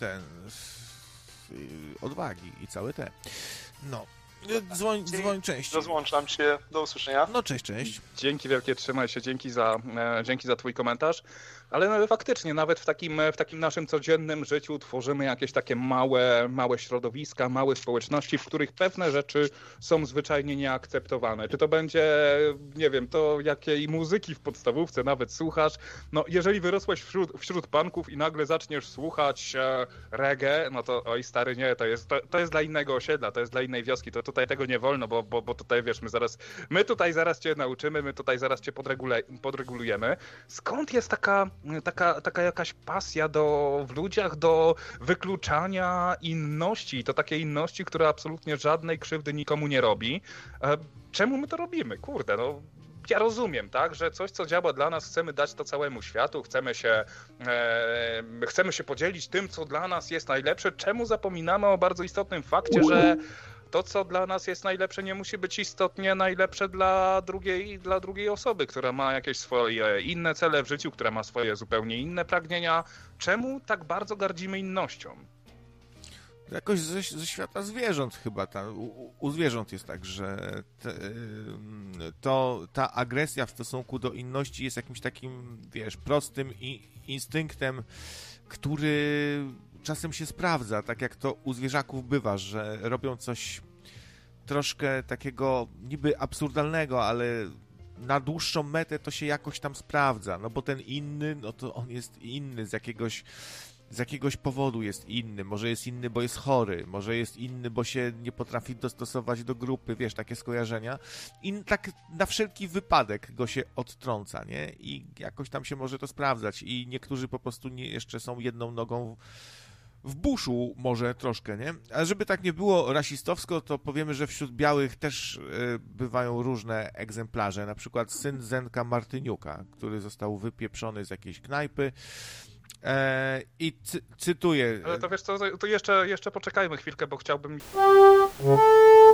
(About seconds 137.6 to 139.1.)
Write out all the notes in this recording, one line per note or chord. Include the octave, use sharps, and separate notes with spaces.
G4
C#3
A4